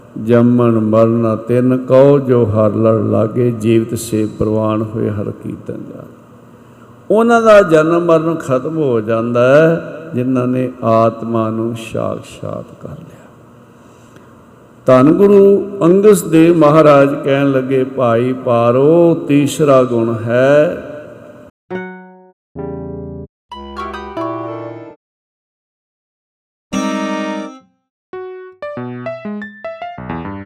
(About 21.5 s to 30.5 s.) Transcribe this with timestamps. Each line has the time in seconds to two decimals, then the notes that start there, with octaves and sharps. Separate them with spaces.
21.70 F#3 F#5
22.55 E2 C#3 G3
23.52 C#2 B5
23.77 E4 F#4 G4 C#6 F6
23.94 B5 D#6 G6
24.17 A#2 E4 D5 C#6
24.47 D#3 D4 A4
26.73 G3 G#3 C4 D#4 A#4 D5 D6
28.13 F#4
28.62 D5
28.77 B2
29.06 E5
29.25 G#3
29.42 A6
29.64 E5
29.82 F5
29.98 B1
30.09 E2
30.25 G2